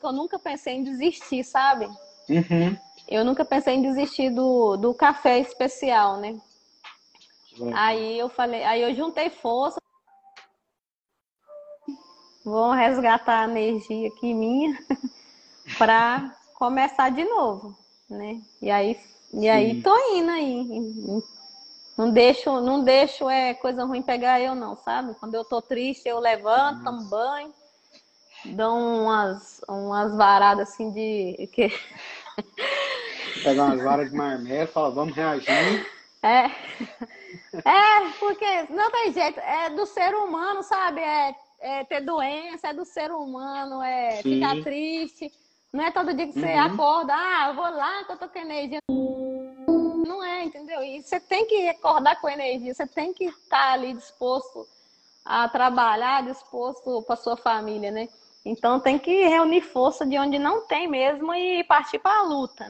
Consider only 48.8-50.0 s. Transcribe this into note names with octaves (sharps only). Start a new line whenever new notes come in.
C4
E4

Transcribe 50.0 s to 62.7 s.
Não é, entendeu? E você tem que acordar com energia, você tem que estar ali disposto a trabalhar, disposto para sua família, né? Então tem que reunir força de onde não tem mesmo e partir para a luta,